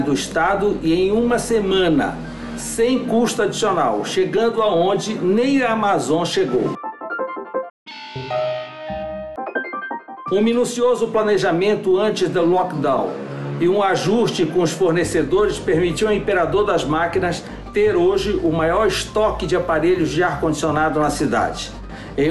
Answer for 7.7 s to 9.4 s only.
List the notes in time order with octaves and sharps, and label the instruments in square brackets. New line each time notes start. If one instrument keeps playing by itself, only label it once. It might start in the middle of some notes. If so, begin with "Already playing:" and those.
[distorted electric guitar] D#4 A5
[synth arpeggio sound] C3
[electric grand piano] D#5 [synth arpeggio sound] F#5 D#6 E6
[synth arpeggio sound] C2 G5 A6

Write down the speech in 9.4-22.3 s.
Um minucioso planejamento antes do lockdown e um ajuste com os fornecedores permitiu ao imperador das máquinas ter hoje o maior estoque de aparelhos de ar-condicionado na cidade. Em